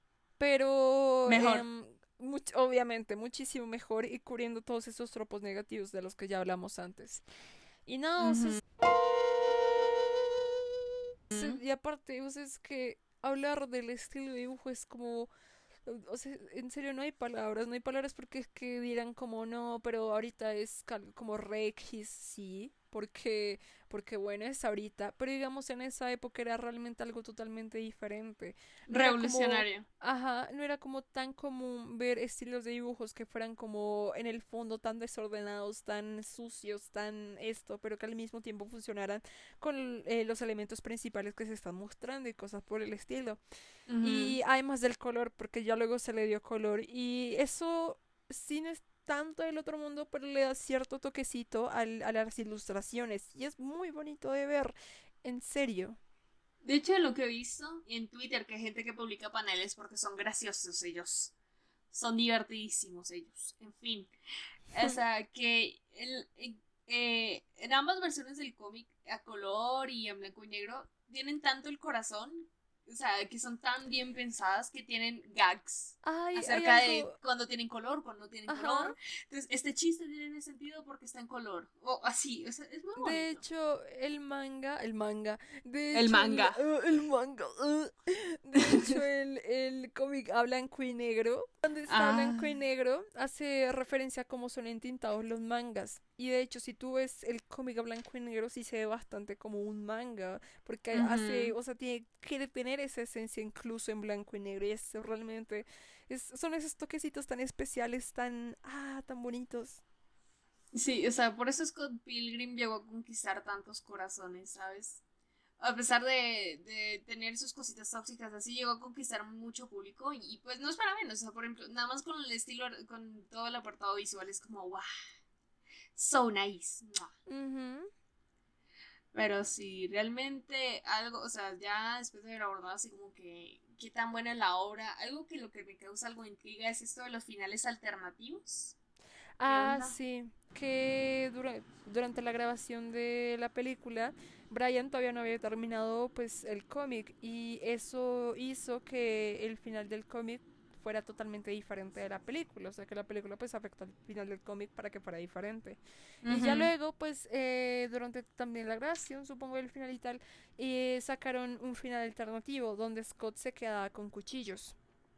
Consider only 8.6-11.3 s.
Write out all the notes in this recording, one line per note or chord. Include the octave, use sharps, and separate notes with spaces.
A#4 B4 F5 C6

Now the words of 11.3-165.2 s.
y aparte, o sea, es que hablar del estilo de dibujo es como... O sea, en serio no hay palabras, no hay palabras porque es que dirán como no, pero ahorita es como X, sí, porque, porque bueno, es ahorita, pero digamos en esa época era realmente algo totalmente diferente. Revolucionario. ajá, no era como tan común ver estilos de dibujos que fueran como en el fondo tan desordenados, tan sucios, tan esto, pero que al mismo tiempo funcionaran con eh, los elementos principales que se están mostrando y cosas por el estilo. Y además del color, porque ya luego se le dio color y eso es tanto del otro mundo, pero le da cierto toquecito al, a las ilustraciones. Y es muy bonito de ver, en serio. De hecho, lo que he visto en Twitter, que hay gente que publica paneles porque son graciosos ellos. Son divertidísimos ellos. En fin. O sea, que el, eh, en ambas versiones del cómic, a color y en blanco y negro, tienen tanto el corazón o sea, que son tan bien pensadas que tienen gags acerca de cuando tienen color, cuando tienen color. Entonces, este chiste tiene sentido porque está en color. O así, o sea, es muy bonito. De hecho, el manga, el manga. De el manga. Uh, el manga. Uh, de hecho, el, el cómic a blanco y negro. Cuando está blanco y ah. negro, hace referencia a cómo son entintados los mangas. Y de hecho, si tú ves el cómic a blanco y negro, sí se ve bastante como un manga. Porque hace, o sea, tiene que tener esa esencia incluso en blanco y negro. Y es realmente, es, son esos toquecitos tan especiales, tan, ah, tan bonitos. Sí, o sea, por eso Scott Pilgrim llegó a conquistar tantos corazones, ¿sabes? A pesar de, de tener sus cositas tóxicas así, llegó a conquistar mucho público y, pues no es para menos, o sea, por ejemplo, nada más con el estilo, con todo el apartado visual es como, wow, so nice. Pero si realmente algo, o sea, ya después de haber abordado así como que qué tan buena es la obra, algo que lo que me causa algo de intriga es esto de los finales alternativos. Ah, sí, que durante la grabación de la película, Brian todavía no había terminado pues el cómic y eso hizo que el final del cómic fuera totalmente diferente de la película, o sea que la película pues afectó al final del cómic para que fuera diferente. Y ya luego pues eh, durante también la grabación, supongo el final y tal, eh, sacaron un final alternativo donde Scott se quedaba con cuchillos.